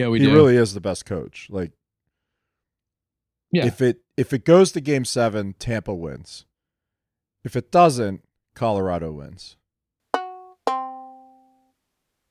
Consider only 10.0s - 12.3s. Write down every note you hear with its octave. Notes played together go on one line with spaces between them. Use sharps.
F#4
C4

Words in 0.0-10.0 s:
Yeah, we he do. really is the best coach. Like yeah. if it if it goes to game 7, Tampa wins. If it doesn't, Colorado wins.